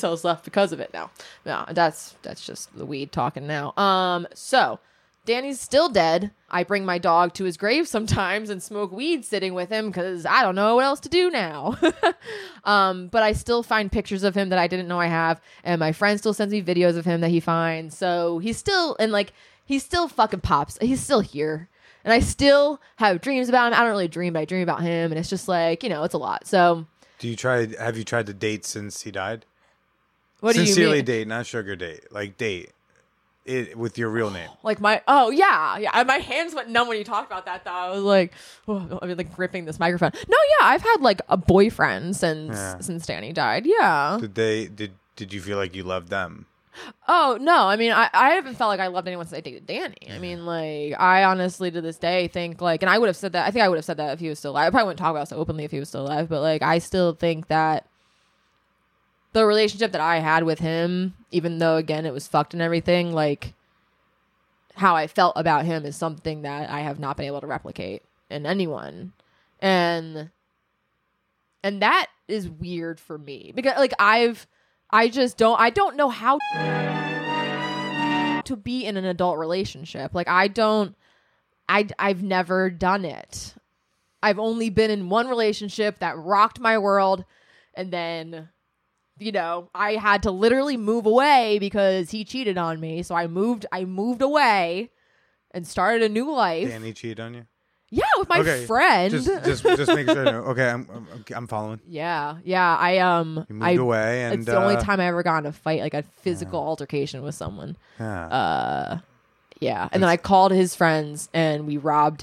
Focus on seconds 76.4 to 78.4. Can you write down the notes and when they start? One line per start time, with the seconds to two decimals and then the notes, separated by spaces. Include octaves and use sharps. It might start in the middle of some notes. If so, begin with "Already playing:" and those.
Already playing: G#5
76.54 D#3 G3 B3 D4
76.89 A5
77.23 D3 G3 B3 D#4 A#5
77.58 B5
77.93 D3 F#3 A3 D4 A#5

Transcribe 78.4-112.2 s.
to be in an adult relationship. Like I don't I I've never done it. I've only been in one relationship that rocked my world and then you know, I had to literally move away because he cheated on me. So I moved I moved away and started a new life. Danny cheated on you? Yeah, with my okay, friend. Just, just, just make sure. Okay, I'm, I'm, I'm following. yeah, yeah. I um, You moved I, away, and it's the only uh, time I ever got in a fight, like a physical altercation with someone. Yeah. Uh, yeah, and then I called his friends and we robbed